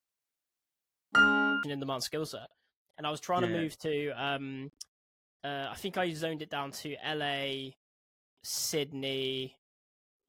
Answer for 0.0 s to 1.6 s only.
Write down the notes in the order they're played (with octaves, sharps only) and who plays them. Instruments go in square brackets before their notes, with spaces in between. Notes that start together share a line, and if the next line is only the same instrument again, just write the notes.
[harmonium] G#3 C#4 [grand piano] F6